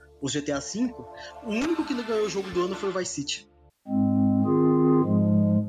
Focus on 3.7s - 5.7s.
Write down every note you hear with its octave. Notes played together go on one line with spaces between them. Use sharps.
G#2 G#3 C4
D#3 C4 F4 G#4
G#2 F3 G#3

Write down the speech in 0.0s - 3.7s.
o GTA V, o único que não ganhou o jogo do ano foi o Vice City.